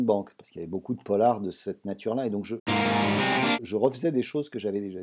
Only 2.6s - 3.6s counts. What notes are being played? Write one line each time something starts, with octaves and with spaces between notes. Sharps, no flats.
G#2 A#3
G#2
G3
C3 G#3 C4
C3
A#3 D4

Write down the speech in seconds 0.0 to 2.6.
banque, parce qu'il y avait beaucoup de polars de cette nature-là, et donc je,